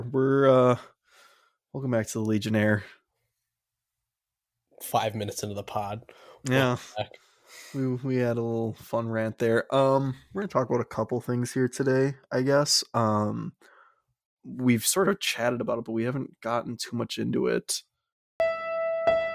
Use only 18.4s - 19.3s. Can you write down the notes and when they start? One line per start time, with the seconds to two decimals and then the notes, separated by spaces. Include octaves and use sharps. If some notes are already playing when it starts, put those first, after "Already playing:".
Already playing: E5
19.07 E5